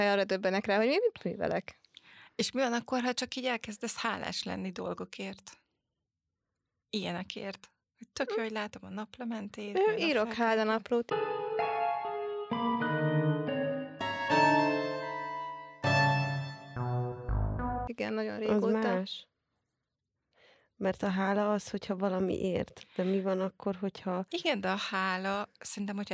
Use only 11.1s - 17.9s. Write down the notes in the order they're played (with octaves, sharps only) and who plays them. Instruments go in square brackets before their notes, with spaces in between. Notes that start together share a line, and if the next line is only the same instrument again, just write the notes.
[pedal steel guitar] G#4 A4 B4 G#5
F5 G#5 A5 C#6
G#4
A#3 B5 D6
D3 D#3 D#5 F#6
C4 C#5
[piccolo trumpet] C#5 [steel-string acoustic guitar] E5 A#5
[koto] D3 D#4 A4 [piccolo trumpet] A5
[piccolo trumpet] C5
B5
[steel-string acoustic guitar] C#3 [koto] G3 E5 [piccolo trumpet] A5
[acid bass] B2
G#1
B3